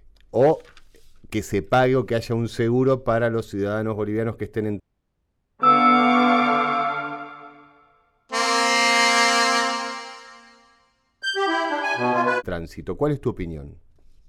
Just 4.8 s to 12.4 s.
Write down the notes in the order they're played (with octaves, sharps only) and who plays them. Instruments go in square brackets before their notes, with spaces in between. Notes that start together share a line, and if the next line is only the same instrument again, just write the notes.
[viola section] D3 F5 [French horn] B3 [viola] C#6 D6 [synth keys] E6
[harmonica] A#3 C4
[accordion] G6
G4
E4
D4
G#5
B2
F4
B4